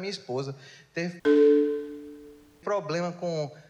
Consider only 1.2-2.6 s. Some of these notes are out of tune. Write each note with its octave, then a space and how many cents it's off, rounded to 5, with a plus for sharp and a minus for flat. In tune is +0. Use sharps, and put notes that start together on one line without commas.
D4 +0 A4 +0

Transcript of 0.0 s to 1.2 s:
minha esposa. Teve